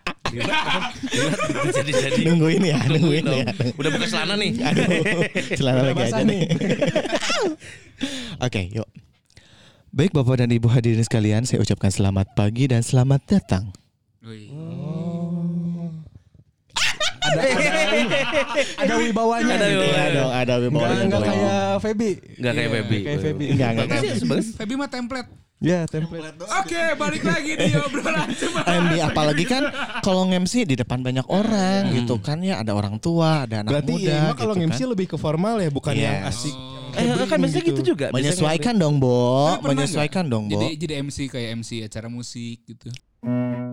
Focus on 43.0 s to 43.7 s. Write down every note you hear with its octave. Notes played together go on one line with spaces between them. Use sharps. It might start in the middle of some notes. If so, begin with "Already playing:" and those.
B2